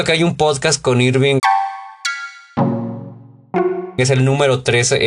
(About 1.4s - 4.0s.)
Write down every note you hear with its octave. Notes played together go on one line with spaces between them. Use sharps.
G5 A5 B5 C#6
F6 G#6 B6 C#7
A#2 C#3 F#3
F#3 F4 F#4